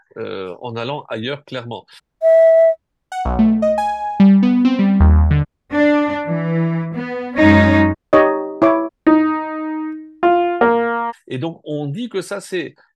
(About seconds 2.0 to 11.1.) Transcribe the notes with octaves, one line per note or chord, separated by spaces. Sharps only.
E5
F#5
B1
A3
D#5
G#5
G3
B3
C4
G3
D#2
D3
D4
E3
B3
F#2 G#3 C#4 D#4
D#4 G4 C#5 D#5
E4 C#5 D6
D#4
F4
A#3